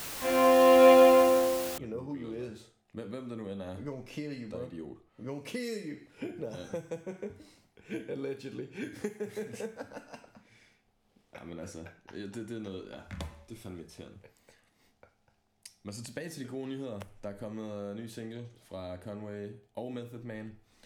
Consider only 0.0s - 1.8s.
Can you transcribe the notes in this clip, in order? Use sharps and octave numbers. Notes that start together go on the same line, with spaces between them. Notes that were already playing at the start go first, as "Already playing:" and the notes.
C4 F4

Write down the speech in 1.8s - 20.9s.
You Eller know who you eller- is. Hvem, hvem det nu end er, We're gonna kill you, der bro. er idiot. We're gonna kill you. Nej. Allegedly. Ja, men altså, ja, det, det er noget, ja, det er fandme irriterende. Men så tilbage til de gode nyheder. Der er kommet en ny single fra Conway og Method Man.